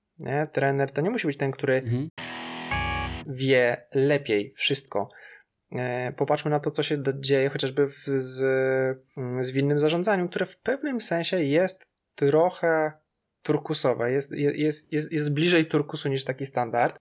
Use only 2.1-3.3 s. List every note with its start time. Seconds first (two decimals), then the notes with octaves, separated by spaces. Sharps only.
2.18 E2 B2
2.71 C2 F#2 D#3 C#5 D5 G#5